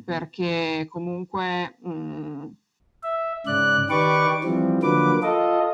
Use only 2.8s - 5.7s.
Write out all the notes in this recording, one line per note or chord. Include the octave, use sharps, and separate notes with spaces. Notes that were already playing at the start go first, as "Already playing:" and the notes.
E5
G#2 C#3 D5 F#6
D#3 G4 B4 D5 C#6 D6
E3 F3 G3 C4
D3 F3 F#3 A#3 B4 D6
F4 A4 D#5